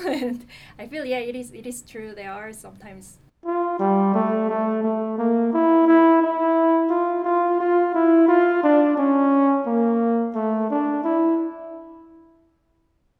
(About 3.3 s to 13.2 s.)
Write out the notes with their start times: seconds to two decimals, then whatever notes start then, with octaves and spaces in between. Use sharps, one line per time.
3.46 F4
3.79 G3
4.14 A3
4.49 A3
4.83 A3
5.18 A#3
5.53 E4
5.87 E4
6.22 E4
6.90 F4
7.24 F4
7.60 F4
7.94 E4
8.28 F4
8.63 D4
8.97 C#4
9.67 A#3
10.35 A3
10.70 D4
11.04 E4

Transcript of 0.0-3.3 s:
and I feel yeah, it is it is true. There are sometimes